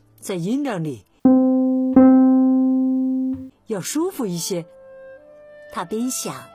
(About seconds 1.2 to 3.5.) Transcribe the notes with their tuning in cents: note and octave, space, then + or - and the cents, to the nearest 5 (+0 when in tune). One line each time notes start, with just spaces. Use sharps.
C4 -20
C4 -10